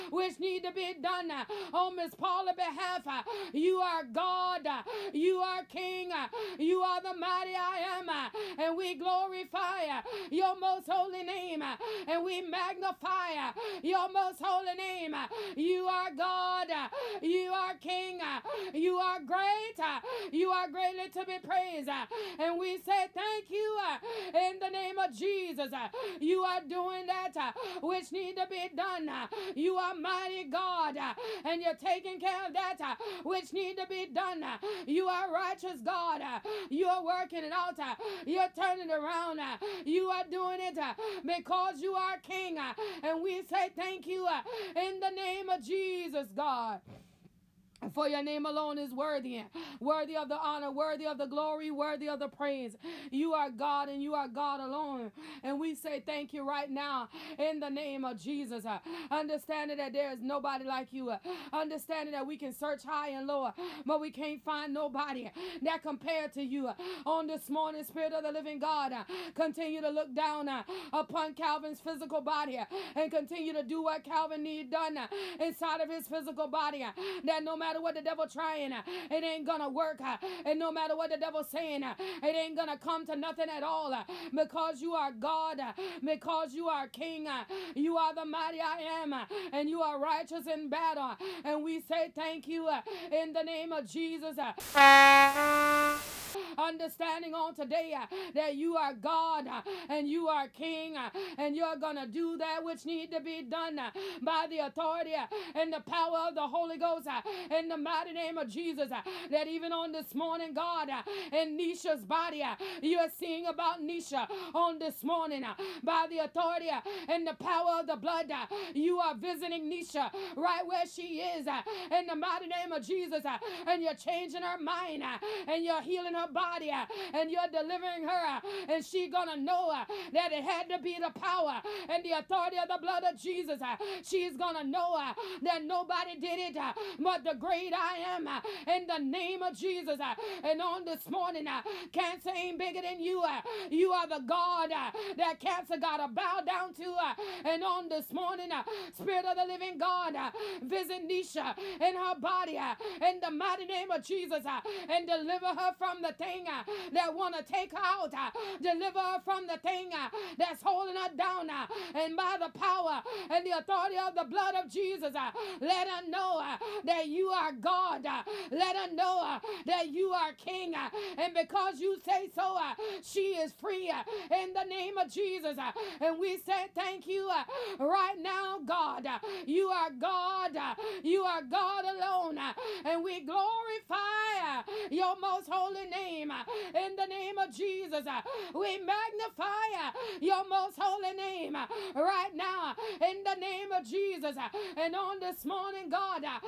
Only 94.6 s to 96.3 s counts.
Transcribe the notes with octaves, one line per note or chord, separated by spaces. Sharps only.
C#4
D4